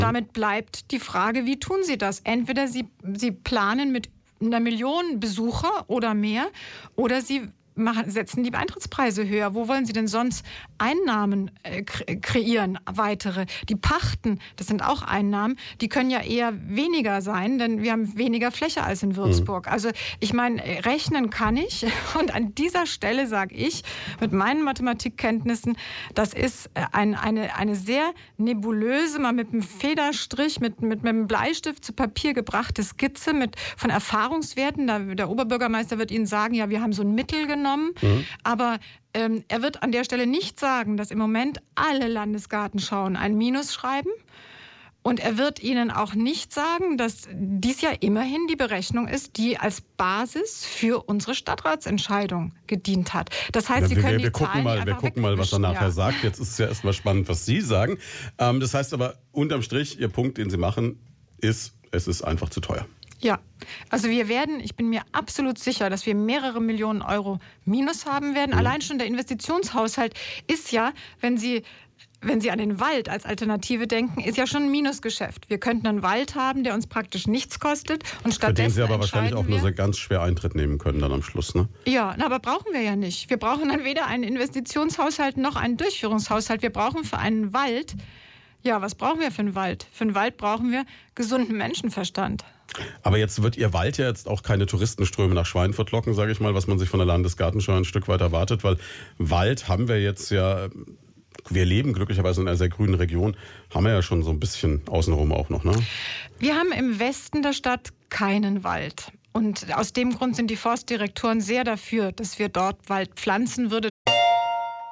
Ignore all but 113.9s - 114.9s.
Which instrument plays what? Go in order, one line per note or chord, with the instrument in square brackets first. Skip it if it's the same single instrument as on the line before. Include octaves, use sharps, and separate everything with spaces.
[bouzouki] F5 A#5